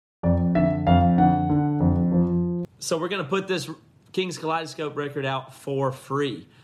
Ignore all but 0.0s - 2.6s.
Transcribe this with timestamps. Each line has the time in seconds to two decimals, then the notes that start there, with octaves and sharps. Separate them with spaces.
0.23 F2 D5
0.55 D3 E5
0.87 F2 F5
1.18 D3 F#5
1.50 D3
1.80 F2
2.12 F3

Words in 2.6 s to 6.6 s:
So we're going to put this King's Kaleidoscope record out for free.